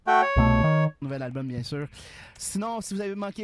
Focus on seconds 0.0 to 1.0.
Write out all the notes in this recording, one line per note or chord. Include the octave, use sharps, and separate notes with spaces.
A3 F#4 G5
C#5
C2 B2 A3
D#3